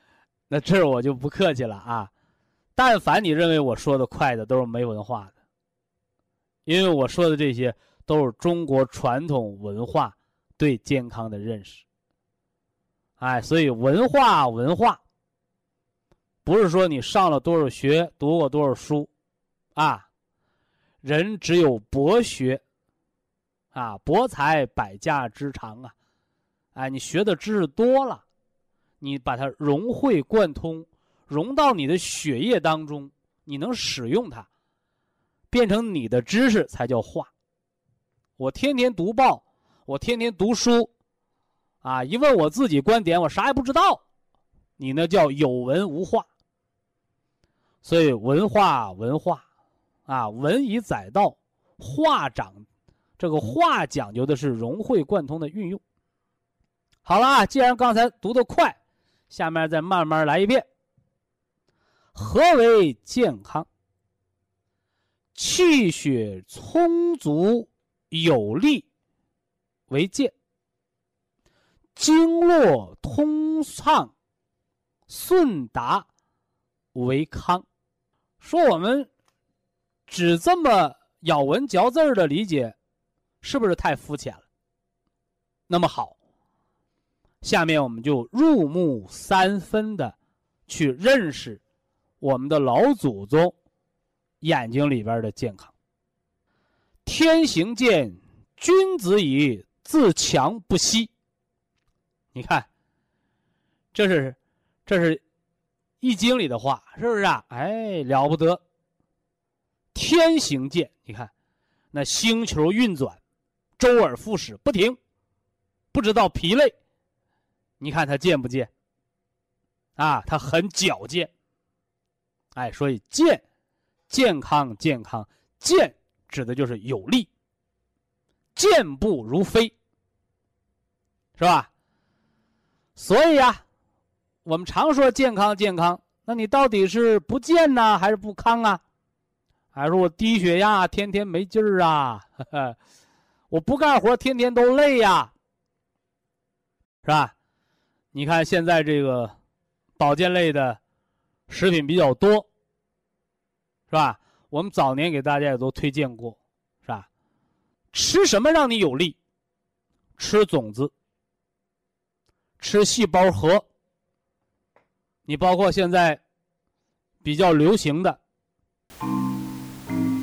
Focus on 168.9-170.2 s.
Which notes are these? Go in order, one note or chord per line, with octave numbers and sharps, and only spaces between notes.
C3 G3 C4 D#4 A5 C6
A2 F3 C4 D#4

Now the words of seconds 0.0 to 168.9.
那这我就不客气了啊。但凡你认为我说的快的都是没文化的，因为我说的这些都是中国传统文化对健康的认识。哎，所以文化文化不是说你上了多少学、读过多少书，啊，人只有博学，啊，博才百家之长啊，哎，你学的知识多了，你把它融会贯通。融到你的血液当中，你能使用它，变成你的知识才叫化。我天天读报，我天天读书，啊，一问我自己观点，我啥也不知道。你那叫有文无化。所以文化文化，啊，文以载道，化长，这个化讲究的是融会贯通的运用。好了啊，既然刚才读的快，下面再慢慢来一遍。何为健康？气血充足有力为健，经络通畅顺达为康。说我们只这么咬文嚼字的理解，是不是太肤浅了？那么好，下面我们就入木三分的去认识。我们的老祖宗眼睛里边的健康，天行健，君子以自强不息。你看，这是这是易经里的话，是不是啊？哎，了不得！天行健，你看那星球运转，周而复始不停，不知道疲累。你看它健不健？啊，它很矫健。哎，所以健，健康健康，健指的就是有力，健步如飞，是吧？所以呀，我们常说健康健康，那你到底是不健呢，还是不康啊？还是我低血压，天天没劲儿啊？我不干活，天天都累呀，是吧？你看现在这个保健类的。食品比较多，是吧？我们早年给大家也都推荐过，是吧？吃什么让你有力？吃种子，吃细胞核。你包括现在比较流行的，